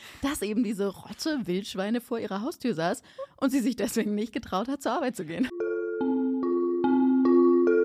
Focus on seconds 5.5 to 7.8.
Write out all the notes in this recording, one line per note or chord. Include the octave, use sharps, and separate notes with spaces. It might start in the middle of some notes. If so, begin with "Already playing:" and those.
Already playing: F4
A4
C4
F4
C4
F4
A4